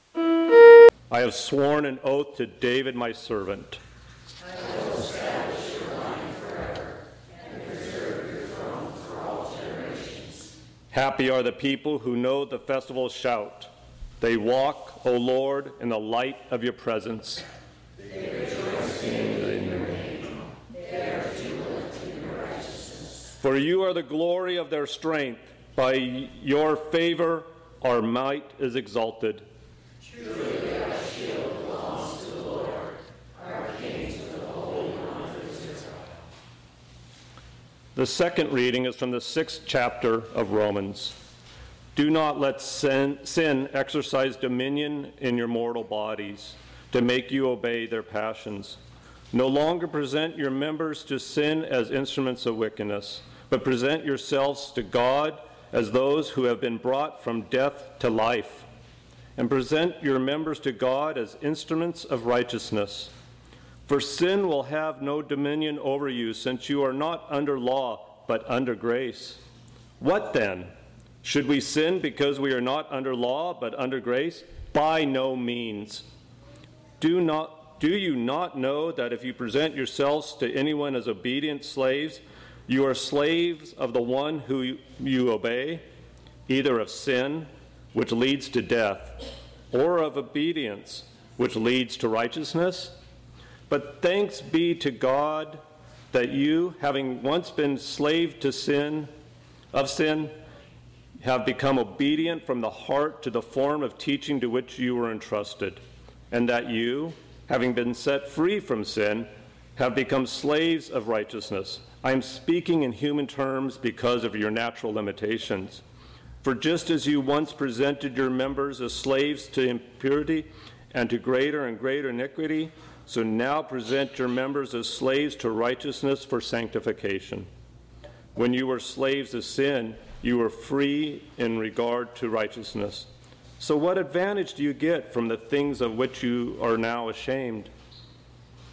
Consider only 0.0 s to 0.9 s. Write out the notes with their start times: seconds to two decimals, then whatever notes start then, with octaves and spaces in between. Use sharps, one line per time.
0.16 E4
0.50 A#4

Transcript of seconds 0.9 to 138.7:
I have sworn an oath to David, my servant. Happy are the people who know the festival shout. They walk, O Lord, in the light of your presence. For you are the glory of their strength. By your favor, our might is exalted. Truly, our shield belongs to the Lord, our King to the Holy One of Israel. The second reading is from the sixth chapter of Romans. Do not let sin, sin, exercise dominion in your mortal bodies to make you obey their passions. No longer present your members to sin as instruments of wickedness, but present yourselves to God as those who have been brought from death to life, and present your members to God as instruments of righteousness. For sin will have no dominion over you, since you are not under law, but under grace. What then? Should we sin because we are not under law but under grace? By no means. Do not do you not know that if you present yourselves to anyone as obedient slaves, you are slaves of the one who you obey, either of sin, which leads to death, or of obedience, which leads to righteousness? But thanks be to God that you, having once been slave to sin, of sin, have become obedient from the heart to the form of teaching to which you were entrusted, and that you, having been set free from sin, have become slaves of righteousness. I am speaking in human terms because of your natural limitations. For just as you once presented your members as slaves to impurity and to greater and greater iniquity, so now present your members as slaves to righteousness for sanctification. When you were slaves of sin, you were free in regard to righteousness. So, what advantage do you get from the things of which you are now ashamed?